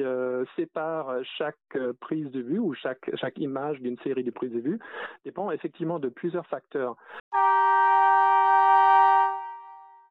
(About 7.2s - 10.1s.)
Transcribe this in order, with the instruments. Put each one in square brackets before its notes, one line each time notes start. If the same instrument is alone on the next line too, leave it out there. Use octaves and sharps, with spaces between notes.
[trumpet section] G4 G5 A#5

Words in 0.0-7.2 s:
euh, sépare chaque euh, prise de vue ou chaque, chaque image d'une série de prises de vue dépend effectivement de plusieurs facteurs,